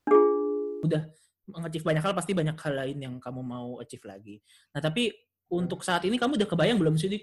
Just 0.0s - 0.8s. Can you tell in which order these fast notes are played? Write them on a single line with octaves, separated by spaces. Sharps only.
D4 G#4 F4